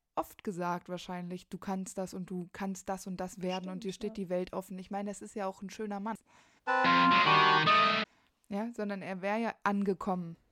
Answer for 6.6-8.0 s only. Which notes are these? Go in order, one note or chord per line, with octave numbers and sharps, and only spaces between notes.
C4 B4 A5
F2 F4
F#3 G#3
D#3 G3 D4 F#4
G#3 A3 D#5 D#6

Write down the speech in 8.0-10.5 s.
Ja, sondern er wäre ja angekommen.